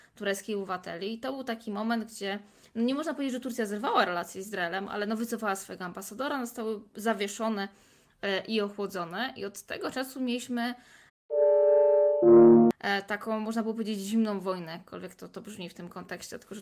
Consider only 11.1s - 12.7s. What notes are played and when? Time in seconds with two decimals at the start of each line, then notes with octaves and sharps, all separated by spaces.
11.31 G#4 A4 D5
12.23 D#3 A#3 F4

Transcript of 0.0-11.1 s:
tureckich obywateli i to był taki moment, gdzie no nie można powiedzieć, że Turcja zerwała relacje z Izraelem, ale no wycofała swojego ambasadora, zostały zawieszone e, i ochłodzone i od tego czasu mieliśmy